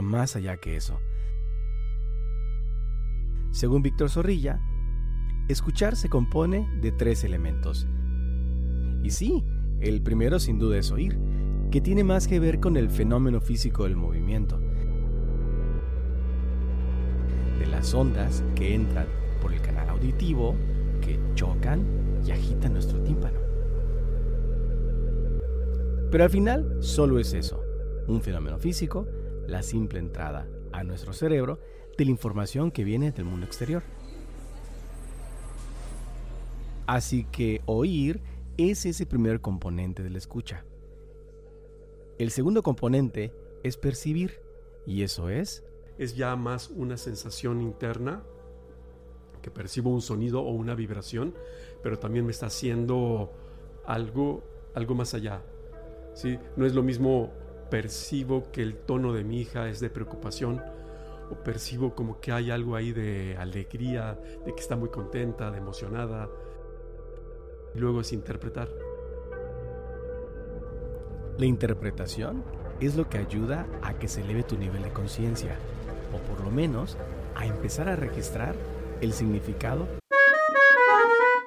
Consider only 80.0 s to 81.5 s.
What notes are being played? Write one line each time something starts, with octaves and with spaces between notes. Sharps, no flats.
C#5
D#5
C#5
B4
G#4
A#4
A#4
B4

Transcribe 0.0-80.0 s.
más allá que eso. Según Víctor Zorrilla, escuchar se compone de tres elementos. Y sí, el primero sin duda es oír, que tiene más que ver con el fenómeno físico del movimiento. De las ondas que entran por el canal auditivo, que chocan y agitan nuestro tímpano. Pero al final solo es eso, un fenómeno físico, la simple entrada a nuestro cerebro de la información que viene del mundo exterior. Así que oír es ese primer componente de la escucha. El segundo componente es percibir, y eso es... Es ya más una sensación interna, que percibo un sonido o una vibración, pero también me está haciendo algo, algo más allá. ¿Sí? No es lo mismo percibo que el tono de mi hija es de preocupación, o percibo como que hay algo ahí de alegría, de que está muy contenta, de emocionada. Luego es interpretar. La interpretación es lo que ayuda a que se eleve tu nivel de conciencia, o por lo menos a empezar a registrar el significado